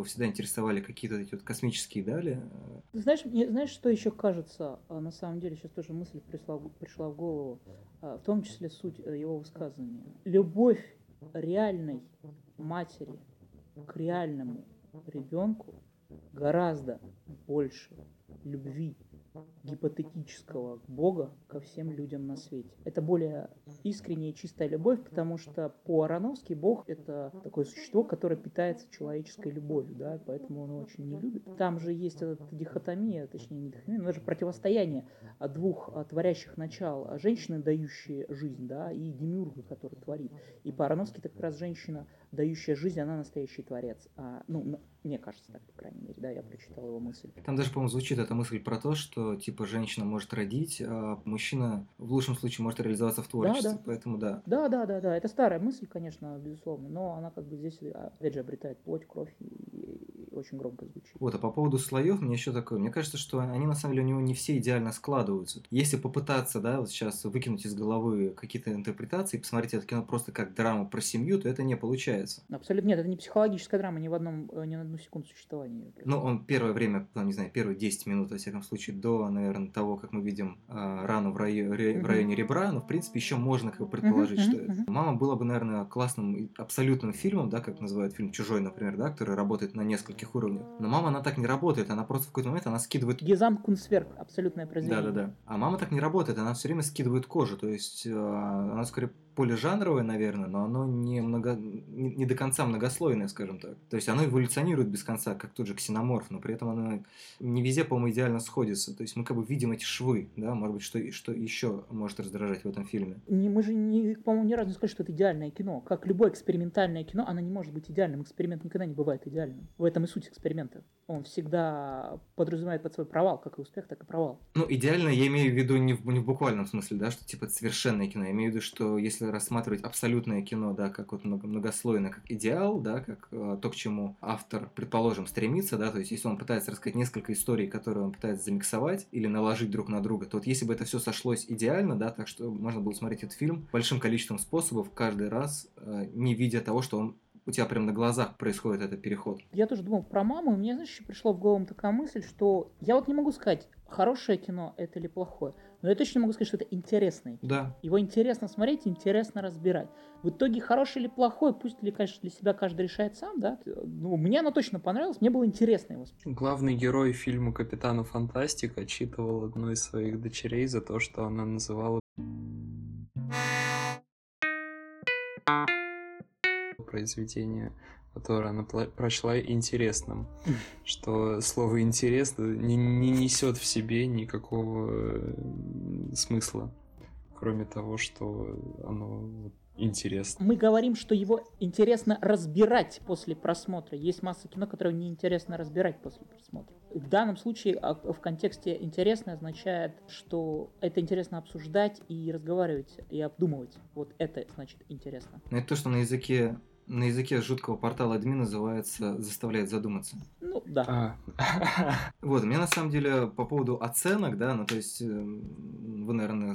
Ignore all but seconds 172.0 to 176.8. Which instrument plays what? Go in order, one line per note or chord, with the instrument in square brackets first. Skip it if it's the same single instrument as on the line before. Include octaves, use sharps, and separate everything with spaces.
[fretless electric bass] G#1 A#3 D4
C3 A#3
[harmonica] D3 B3
[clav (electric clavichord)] D#4
B4
D3
F4
F#4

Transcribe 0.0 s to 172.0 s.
всегда интересовали какие-то эти вот космические дали. Знаешь, мне, знаешь, что еще кажется, а, на самом деле, сейчас тоже мысль пришла, пришла в голову, а, в том числе суть э, его высказывания. Любовь реальной матери к реальному ребенку гораздо больше любви гипотетического Бога ко всем людям на свете. Это более искренняя и чистая любовь, потому что по Ароновски Бог это такое существо, которое питается человеческой любовью, да, поэтому он очень не любит. Там же есть эта дихотомия, точнее не дихотомия, но даже противостояние двух творящих начал, женщины, дающие жизнь, да, и демиурга, который творит. И по Ароновски это как раз женщина, дающая жизнь, она настоящий творец. А, ну, мне кажется так, по крайней мере, да, я прочитал его мысль. Там даже, по-моему, звучит эта мысль про то, что, типа, женщина может родить, а мужчина в лучшем случае может реализоваться в творчестве, да, да. поэтому да. Да, да, да, да, это старая мысль, конечно, безусловно, но она как бы здесь, опять же, обретает плоть, кровь и, и очень громко звучит. Вот, а по поводу слоев, мне еще такое, мне кажется, что они, на самом деле, у него не все идеально складываются. Если попытаться, да, вот сейчас выкинуть из головы какие-то интерпретации и посмотреть это кино просто как драму про семью, то это не получается. Абсолютно нет, это не психологическая драма ни в одном, ни на одну секунду существования существования. Ну, он первое время, там, не знаю, первые 10 минут, во всяком случае, до, наверное, того, как мы видим э, рану в, районе, в районе ребра, но, в принципе, еще можно как бы предположить, что это. Мама была бы, наверное, классным абсолютным фильмом, да, как называют фильм «Чужой», например, да, который работает на нескольких уровнях. Но мама, она так не работает, она просто в какой-то момент, она скидывает... Гезам Кунсверк, абсолютное произведение. Да-да-да. А мама так не работает, она все время скидывает кожу, то есть э, она скорее полижанровое, наверное, но оно не, много, не, не до конца многослойное, скажем так. То есть оно эволюционирует без конца, как тот же ксеноморф, но при этом оно не везде, по-моему, идеально сходится. То есть мы как бы видим эти швы, да, может быть, что, что еще может раздражать в этом фильме. Не, мы же, не, по-моему, ни разу не сказали, что это идеальное кино. Как любое экспериментальное кино, оно не может быть идеальным. Эксперимент никогда не бывает идеальным. В этом и суть эксперимента. Он всегда подразумевает под свой провал, как и успех, так и провал. Ну, идеально я имею в виду не в, не в буквальном смысле, да, что типа совершенное кино. Я имею в виду, что если рассматривать абсолютное кино, да, как вот многослойное, как идеал, да, как э, то, к чему автор, предположим, стремится, да, то есть если он пытается рассказать несколько историй, которые он пытается замиксовать или наложить друг на друга, то вот если бы это все сошлось идеально, да, так что можно было смотреть этот фильм большим количеством способов каждый раз, э, не видя того, что он у тебя прям на глазах происходит этот переход. Я тоже думал про маму, и мне, знаешь, еще пришла в голову такая мысль, что я вот не могу сказать, хорошее кино это или плохое, но я точно могу сказать, что это интересное кино. Да. Его интересно смотреть, интересно разбирать. В итоге хорошее или плохое, пусть ли, конечно, для себя каждый решает сам, да. Ну, мне оно точно понравилось, мне было интересно его смотреть. Главный герой фильма «Капитана Фантастика» отчитывал одну из своих дочерей за то, что она называла